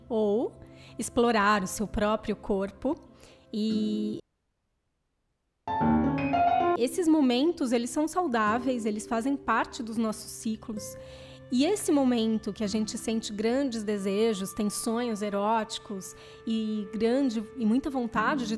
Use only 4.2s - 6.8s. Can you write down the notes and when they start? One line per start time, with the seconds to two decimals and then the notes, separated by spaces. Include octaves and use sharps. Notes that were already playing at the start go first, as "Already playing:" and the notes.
5.68 A5
5.81 D#2
6.04 C#4
6.18 D#7
6.33 F5
6.47 F#5
6.60 F4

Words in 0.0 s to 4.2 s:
ou explorar o seu próprio corpo. E